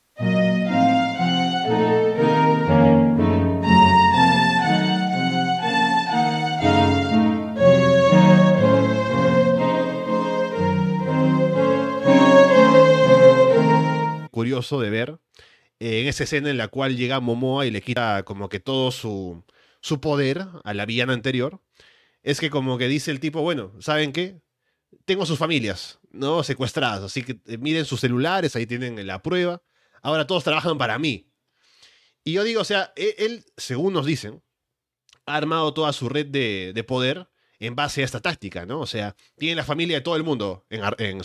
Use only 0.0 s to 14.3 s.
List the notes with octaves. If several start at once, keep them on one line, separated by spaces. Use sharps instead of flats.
A#2 F#3 A#3 D#5
A2 F3 C4 D#4 F5
C3 F3 C4 F#5
A#2 F3 A3 D#4 A4
C3 D#3 A#3 D#4 A#4
F2 D#3 A#3 C#4
F#2 C#3 F3 A3 D#4
F2 C#3 F#3 A3 A#5
C3 F3 A#3 A5
D#3 F#3 A3 D#4 F#5
C3 F3 C4 F#5
C#3 F3 A#3 A5
D#3 A#3 D#4 F#5
F#2 C#3 A3 D#4 F5
A2 A3 D#4
F2 C3 F#3 C#5
D#3 F#3 A#3 D#4
A2 A3 C#4 C5
F2 C3 F3 A#3 C#4
C#3 F3 A3 C4 D#4 C5
C#3 F3 A3 D#4 C5
F#2 D#3 F#3 A#4
D#3 F#3 C4 D#4 C5
A2 A3 C#4 C5
C#3 F#3 C4 D#4 C#5
D#3 A3 C#4 C5
C3 F3 A3 C#4
D#3 A3 C4 A#4